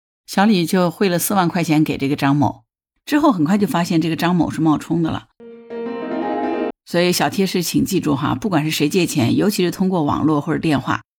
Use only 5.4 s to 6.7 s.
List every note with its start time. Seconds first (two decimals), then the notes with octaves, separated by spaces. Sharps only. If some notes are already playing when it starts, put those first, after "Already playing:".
Already playing: A#3
5.70 A#3
5.86 C4
6.02 A#3 D#4
6.11 C4 F4
6.21 D#4 G#4
6.32 D#4 G#4
6.43 C4 F4
6.53 A#3 D#4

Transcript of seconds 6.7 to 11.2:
所以小贴士，请记住哈，不管是谁借钱，尤其是通过网络或者电话，